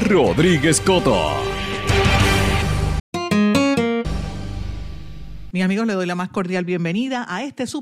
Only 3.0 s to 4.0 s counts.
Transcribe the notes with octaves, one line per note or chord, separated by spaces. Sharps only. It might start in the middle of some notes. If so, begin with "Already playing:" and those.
F4
G#3
C#4
A#3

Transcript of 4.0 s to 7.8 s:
Mis amigos, le doy la más cordial bienvenida a este su